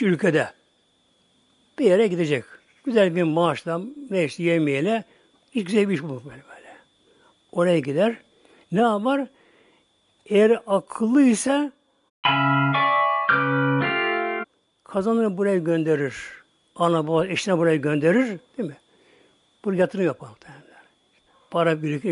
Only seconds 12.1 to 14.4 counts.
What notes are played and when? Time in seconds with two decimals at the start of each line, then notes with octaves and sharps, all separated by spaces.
12.25 C#3 E5 F5 G#5 B5
12.74 D5 E5 G#5 C#6 D6
13.29 C#3 B4 D6 F6 G6
13.81 A3 F4 G4 F5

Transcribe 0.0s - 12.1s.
ülkede bir yere gidecek. Güzel bir maaşla ne işte yemeğiyle hiç güzel bir iş bulur böyle böyle. Oraya gider. Ne yapar? Eğer akıllıysa